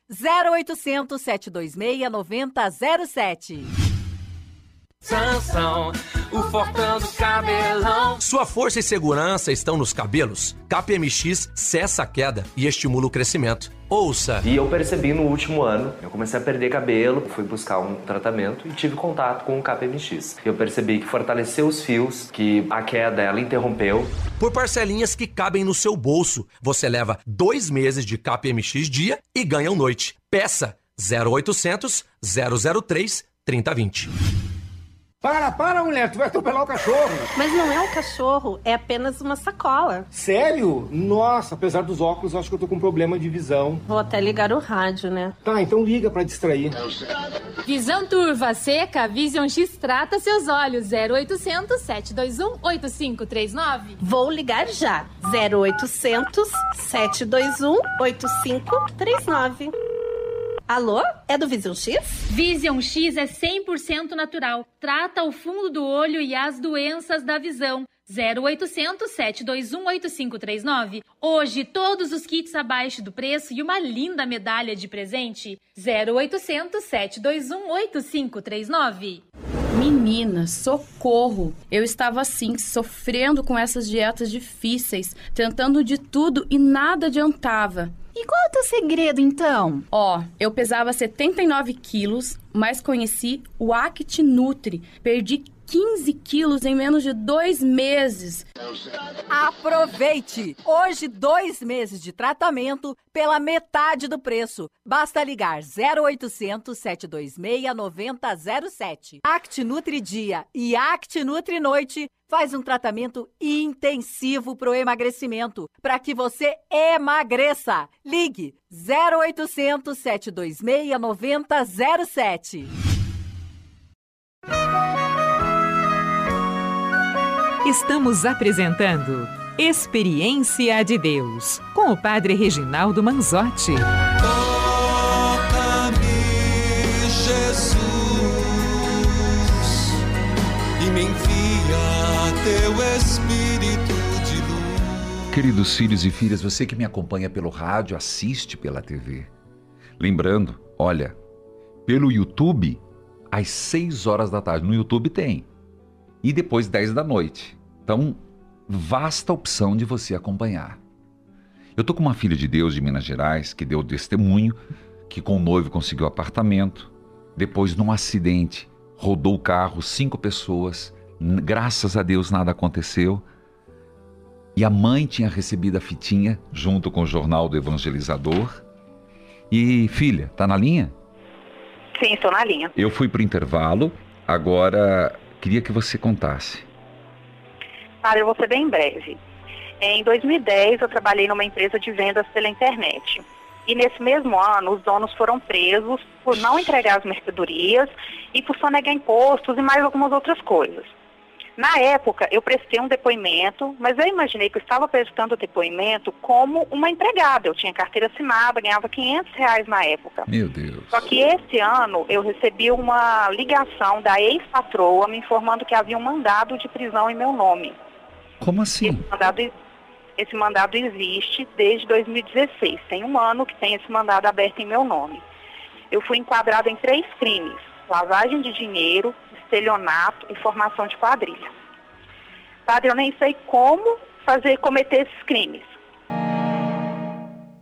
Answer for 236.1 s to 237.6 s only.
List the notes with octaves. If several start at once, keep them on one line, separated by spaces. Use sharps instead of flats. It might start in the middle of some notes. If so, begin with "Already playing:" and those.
Already playing: D3 F3 A#3 D#4 G#4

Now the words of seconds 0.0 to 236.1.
0800 726 9007. Sansão, o fortão do cabelão. Sua força e segurança estão nos cabelos. KPMX cessa a queda e estimula o crescimento. Ouça! E eu percebi no último ano, eu comecei a perder cabelo, fui buscar um tratamento e tive contato com o KPMX. Eu percebi que fortaleceu os fios, que a queda ela interrompeu. Por parcelinhas que cabem no seu bolso, você leva dois meses de KPMX dia e ganha um noite. Peça 0800 003 3020. Para, para, mulher, tu vai atropelar o cachorro. Mas não é um cachorro, é apenas uma sacola. Sério? Nossa, apesar dos óculos, acho que eu tô com problema de visão. Vou até ligar o rádio, né? Tá, então liga para distrair. Visão turva, seca, Vision X trata seus olhos. 0800 721 8539. Vou ligar já. 0800 721 8539. Alô? É do Vision X? Vision X é 100% natural. Trata o fundo do olho e as doenças da visão. 0800 721 8539. Hoje, todos os kits abaixo do preço e uma linda medalha de presente. 0800 721 8539. Menina, socorro! Eu estava assim, sofrendo com essas dietas difíceis, tentando de tudo e nada adiantava. E qual é o teu segredo, então? Ó, eu pesava 79 quilos, mas conheci o Act Nutri. Perdi 15 quilos em menos de dois meses. Aproveite! Hoje, dois meses de tratamento pela metade do preço. Basta ligar 0800 726 9007. Act Nutri Dia e Act Nutri Noite faz um tratamento intensivo para o emagrecimento, para que você emagreça. Ligue 0800 726 9007. Estamos apresentando Experiência de Deus com o Padre Reginaldo Manzotti. Toca-me, Jesus, e me envia teu Espírito de luz. Queridos filhos e filhas, você que me acompanha pelo rádio, assiste pela TV. Lembrando, olha, pelo YouTube, às 6 horas da tarde. No YouTube tem. E depois 10 da noite. Então, vasta opção de você acompanhar. Eu tô com uma filha de Deus de Minas Gerais que deu testemunho que com o noivo conseguiu apartamento, depois num acidente rodou o carro, cinco pessoas, graças a Deus nada aconteceu. E a mãe tinha recebido a fitinha junto com o jornal do evangelizador. E filha, tá na linha? Sim, estou na linha. Eu fui pro intervalo, agora queria que você contasse. Ah, eu vou ser bem breve. Em 2010, eu trabalhei numa empresa de vendas pela internet. E nesse mesmo ano, os donos foram presos por não entregar as mercadorias e por sonegar impostos e mais algumas outras coisas. Na época, eu prestei um depoimento, mas eu imaginei que eu estava prestando o depoimento como uma empregada. Eu tinha carteira assinada, ganhava 500 reais na época. Meu Deus. Só que esse ano eu recebi uma ligação da ex-patroa me informando que havia um mandado de prisão em meu nome. Como assim? Esse mandado, esse mandado existe desde 2016. Tem um ano que tem esse mandado aberto em meu nome. Eu fui enquadrada em três crimes: lavagem de dinheiro, estelionato e formação de quadrilha. Padre, eu nem sei como fazer cometer esses crimes.